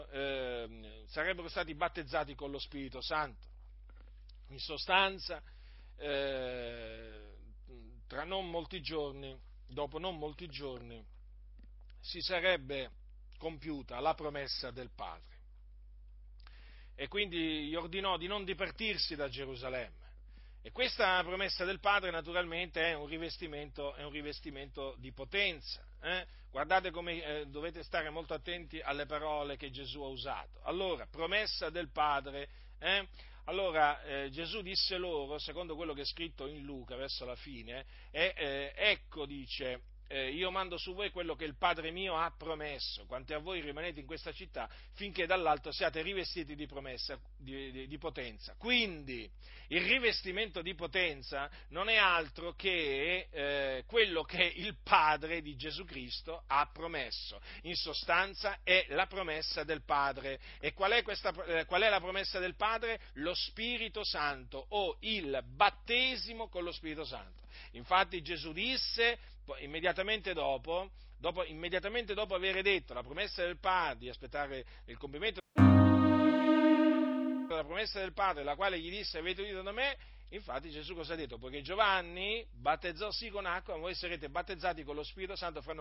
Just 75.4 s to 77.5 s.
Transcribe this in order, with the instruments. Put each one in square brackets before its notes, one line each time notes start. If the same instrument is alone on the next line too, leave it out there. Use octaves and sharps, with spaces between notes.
[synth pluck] G2 [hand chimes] C4 [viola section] D#4